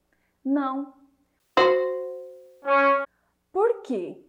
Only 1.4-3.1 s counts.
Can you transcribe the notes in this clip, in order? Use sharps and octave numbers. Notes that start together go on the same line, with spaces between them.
F#4 C5
C#4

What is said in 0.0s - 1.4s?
Não.